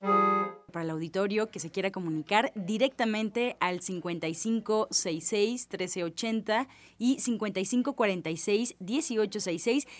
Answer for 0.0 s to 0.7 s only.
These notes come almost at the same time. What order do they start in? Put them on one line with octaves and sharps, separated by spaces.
G3 G#4 F3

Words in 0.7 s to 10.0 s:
para el auditorio que se quiera comunicar directamente al 5566-1380 y 5546-1866.